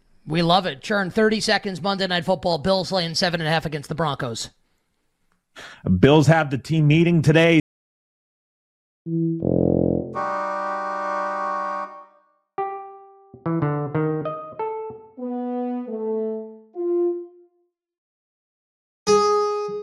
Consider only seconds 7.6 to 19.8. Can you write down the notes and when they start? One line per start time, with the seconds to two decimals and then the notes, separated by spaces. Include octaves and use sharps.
9.06 E3
9.41 F1
10.15 G3 D#4 F#4 G4
12.58 G4
13.46 E3
13.62 D3
13.95 D#3
14.25 D#5
14.59 A4
15.19 B3
15.88 A3
16.75 F4
19.07 G#4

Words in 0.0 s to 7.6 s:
We love it. Churn 30 seconds Monday Night Football. Bills laying seven and a half against the Broncos. Bills have the team meeting today.